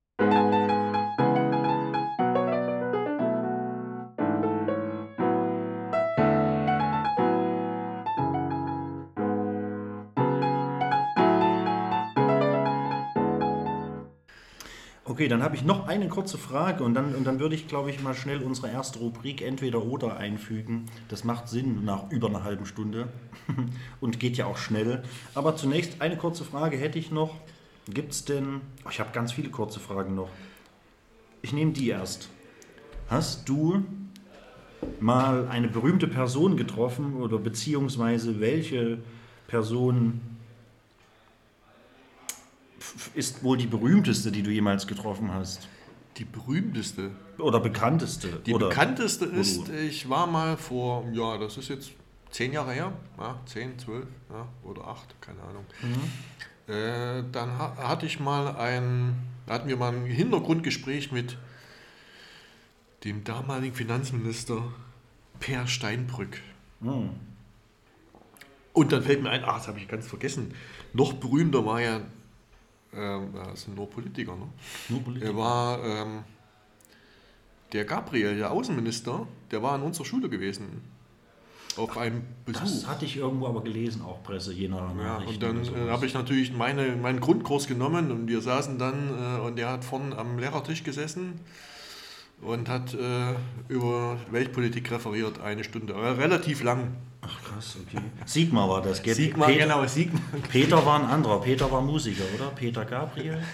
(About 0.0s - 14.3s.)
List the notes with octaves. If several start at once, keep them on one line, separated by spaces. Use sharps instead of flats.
G#2 G#3 B3 B4
A5
G#5
A5
G#5
G#5
C#3 E3 G#3 B3 G#5
F#5
G#5
G#5
A5
G#5
B2 F#3 B3 F#5
C#5
E5
D5
D5
B4
G#4
D4
B2 F#3 A3 E4
F#4
G#2 E3 A3 D4
A4
C#5
A2 F#3 B3
E5
E2 D3 A3
F#5
G#5
A5
G#5
A2 F#3 B3
A5
F#2 C#3 E3 G#5
F#5
G#5
G#5
G#2 G#3 B3
C#3 F#3 B3 A5
G#5
F#5
G#5
A2 F#3 A3 G#5
A5
G#5
A5
C#3 G#3 B3 G#5
E5
D5
E5
G#5
A5
G#5
E2 D3 G#3 B3 A5
G#5
A5